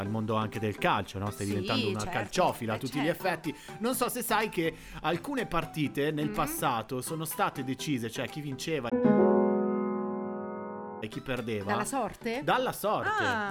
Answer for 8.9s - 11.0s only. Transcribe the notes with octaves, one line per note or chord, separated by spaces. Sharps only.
B3
G#3
F#3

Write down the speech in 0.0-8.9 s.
al mondo anche del calcio, no? Stai Sì, diventando una certo. calciofila a tutti gli certo. effetti. Non so se sai che alcune partite nel passato sono state decise, cioè chi vinceva